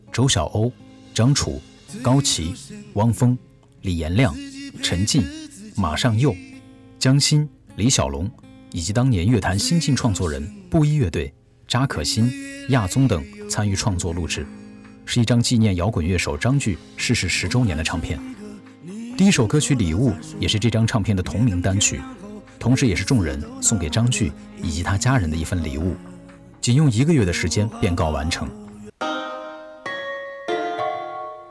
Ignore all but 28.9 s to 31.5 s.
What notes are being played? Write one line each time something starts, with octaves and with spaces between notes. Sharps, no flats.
C4 D#4 F6
C#5 A#6 B6
D#3 F4 A4 B6
D#5 F#5 C#6